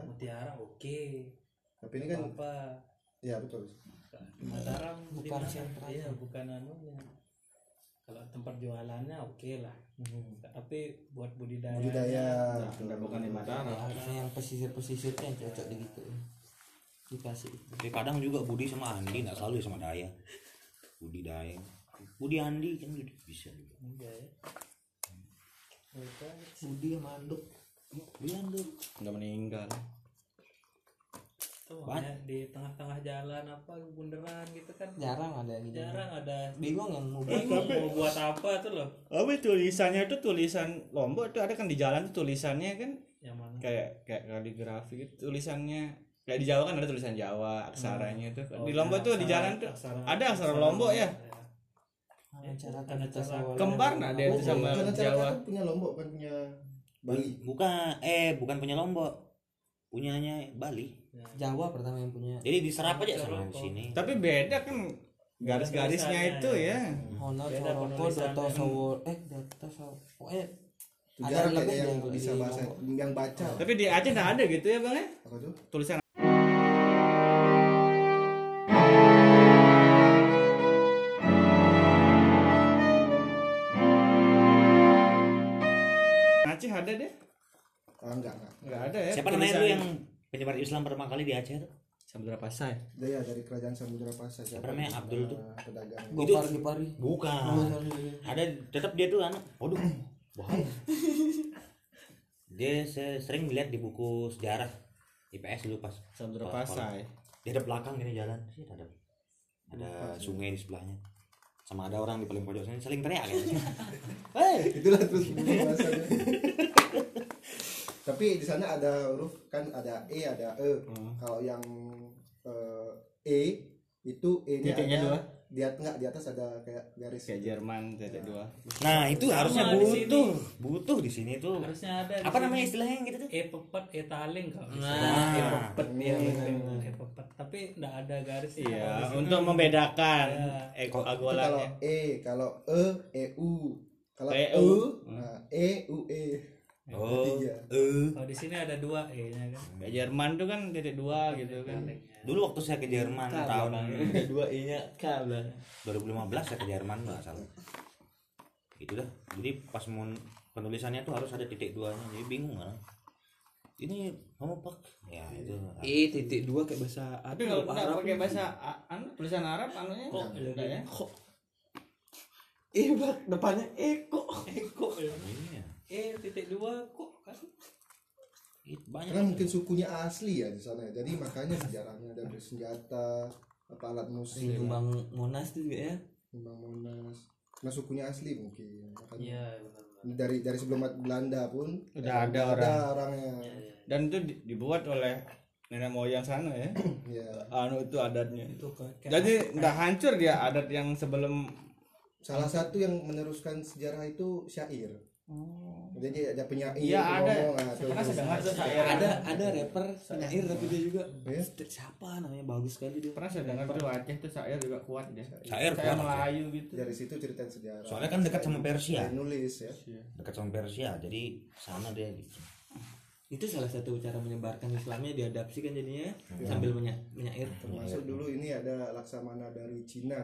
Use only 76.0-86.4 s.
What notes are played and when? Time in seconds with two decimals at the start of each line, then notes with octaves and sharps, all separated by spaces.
76.18 D#3 G3 C4 F#4
77.44 G4
78.69 C#3 E3 G#3 C#4 E4 A4
79.95 A#4
80.27 B4
80.58 B4
81.21 F#2 C#3 E3 A3 D4 E5
82.46 E5
82.78 D#5
83.09 D5
83.72 A#2 G3 C4 F4
85.61 D#5